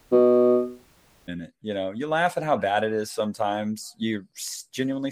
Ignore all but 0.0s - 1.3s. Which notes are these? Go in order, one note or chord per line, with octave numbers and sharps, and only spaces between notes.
B2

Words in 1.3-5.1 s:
in it. You know, you laugh at how bad it is sometimes. You're genuinely